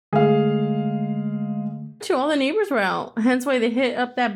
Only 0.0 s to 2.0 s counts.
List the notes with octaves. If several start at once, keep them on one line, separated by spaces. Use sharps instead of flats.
D3 G#3 A3 G#4 F5